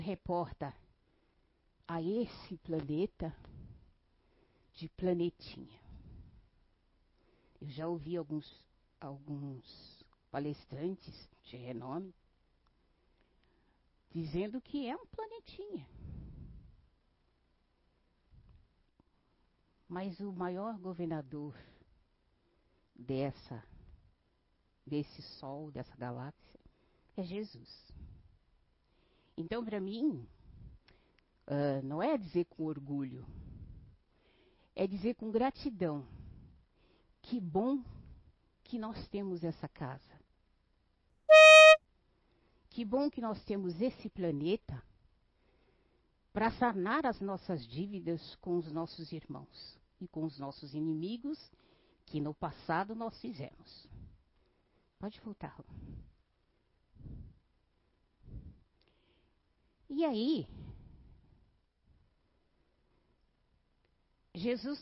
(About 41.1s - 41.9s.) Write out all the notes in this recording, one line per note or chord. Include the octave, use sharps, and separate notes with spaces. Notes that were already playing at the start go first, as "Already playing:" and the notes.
D#5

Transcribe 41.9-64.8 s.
Que bom que nós temos esse planeta para sanar as nossas dívidas com os nossos irmãos e com os nossos inimigos que no passado nós fizemos. Pode voltar. E aí, Jesus